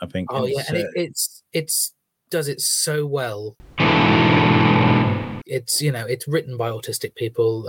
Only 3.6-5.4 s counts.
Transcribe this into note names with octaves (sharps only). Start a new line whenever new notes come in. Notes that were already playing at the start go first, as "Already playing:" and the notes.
G#2 B2 D3 E3